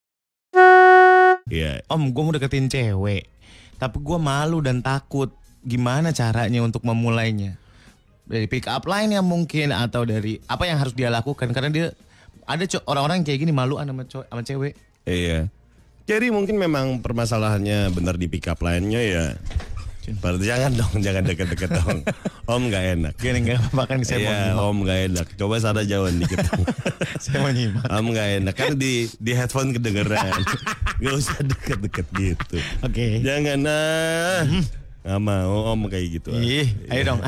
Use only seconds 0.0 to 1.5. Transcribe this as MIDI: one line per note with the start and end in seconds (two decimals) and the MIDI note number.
0.55 1.31 66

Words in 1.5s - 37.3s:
Iya. Om, gue mau deketin cewek, tapi gue malu dan takut. Gimana caranya untuk memulainya? Dari pick up line yang mungkin atau dari apa yang harus dia lakukan? Karena dia ada orang-orang yang kayak gini maluan sama, sama cewek. Iya. Jadi mungkin memang permasalahannya benar di pick up line-nya ya. Berarti jangan dong, jangan deket-deket dong. Om nggak enak. Gini nggak apa-apa kan saya mau Iya, om nggak enak. Coba sana jauhan dikit. Saya mau nyimak. Om nggak enak kan di di headphone kedengeran. Gak usah deket-deket gitu. Oke. Jangan nah. Nggak mau om kayak gitu. Ih, ayo dong.